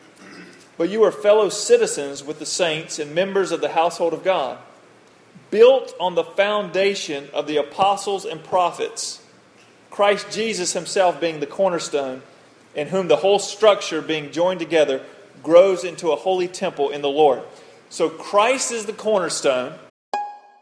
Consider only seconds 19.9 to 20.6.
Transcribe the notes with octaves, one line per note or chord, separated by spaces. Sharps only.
G#5